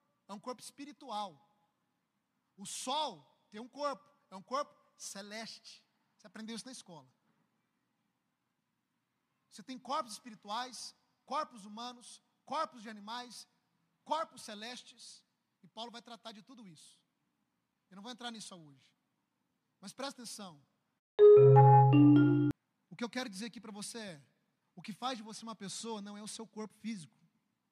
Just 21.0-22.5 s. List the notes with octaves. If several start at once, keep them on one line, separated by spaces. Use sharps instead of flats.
G#4
C3
G#5
D4
F4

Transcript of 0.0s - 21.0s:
é um corpo espiritual. O sol tem um corpo, é um corpo celeste. Você aprendeu isso na escola. Você tem corpos espirituais, corpos humanos, corpos de animais, corpos celestes. E Paulo vai tratar de tudo isso. Eu não vou entrar nisso hoje. Mas presta atenção.